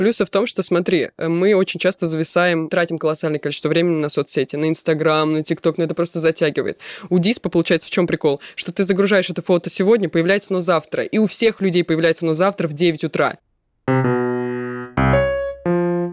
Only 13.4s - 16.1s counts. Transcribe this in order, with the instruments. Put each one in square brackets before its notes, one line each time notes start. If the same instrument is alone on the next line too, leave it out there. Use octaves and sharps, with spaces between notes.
[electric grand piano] C3
B2
C2
C#5
F3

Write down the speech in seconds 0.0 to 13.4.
Плюсы в том, что, смотри, мы очень часто зависаем, тратим колоссальное количество времени на соцсети, на Инстаграм, на ТикТок, но это просто затягивает. У Диспа получается в чем прикол? Что ты загружаешь это фото сегодня, появляется оно завтра. И у всех людей появляется оно завтра в 9 утра.